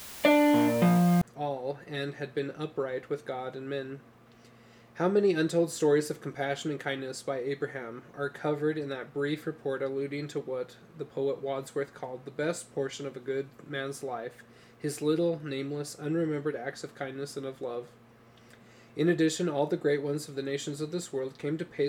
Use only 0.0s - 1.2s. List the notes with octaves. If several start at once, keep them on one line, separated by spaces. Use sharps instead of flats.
D4 D5
A#2
F3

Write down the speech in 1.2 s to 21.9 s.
all, and had been upright with God and men. How many untold stories of compassion and kindness by Abraham are covered in that brief report alluding to what the poet Wordsworth called the best portion of a good man's life his little, nameless, unremembered acts of kindness and of love. In addition, all the great ones of the nations of this world came to pay